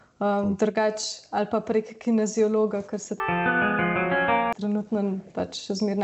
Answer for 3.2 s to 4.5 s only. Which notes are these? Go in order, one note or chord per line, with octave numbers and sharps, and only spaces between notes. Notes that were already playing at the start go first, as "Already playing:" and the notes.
Already playing: G4 A4
F3
B3
G#3
F3
F#3
C#4
A#3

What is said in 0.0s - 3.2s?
um, drugač ali pa prek kineziologa, ker se